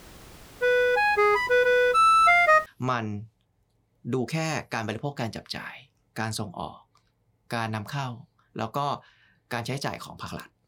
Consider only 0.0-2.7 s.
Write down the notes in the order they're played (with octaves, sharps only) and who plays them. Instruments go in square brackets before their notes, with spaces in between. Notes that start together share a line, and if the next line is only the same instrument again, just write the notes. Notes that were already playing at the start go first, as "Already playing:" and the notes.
[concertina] B4
G#5
G#4
B5
B4
B4
E6
F5
D#5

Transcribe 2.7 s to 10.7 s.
มันดูแค่การบริโภคการจับจ่ายการส่งออกการนำเข้าแล้วก็การใช้จ่ายของภาครัฐ